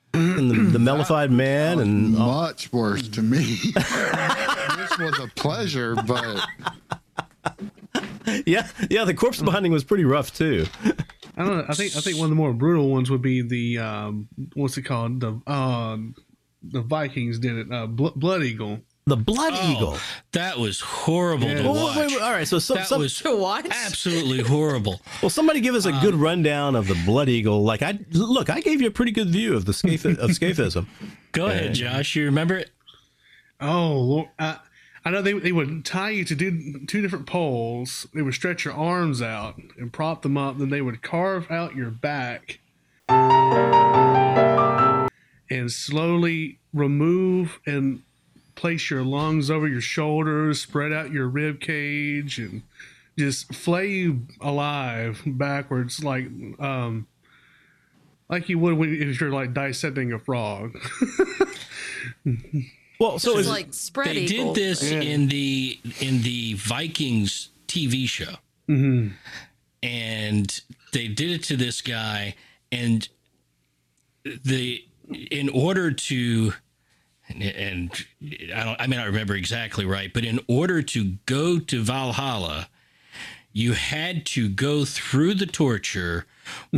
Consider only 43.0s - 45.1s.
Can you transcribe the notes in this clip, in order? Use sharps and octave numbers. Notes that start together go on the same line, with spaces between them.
C3 A5
A#5
G3 A#3 A#5
A#5
C3 A5
G5
G3 A#3 E5
D6
C3 E6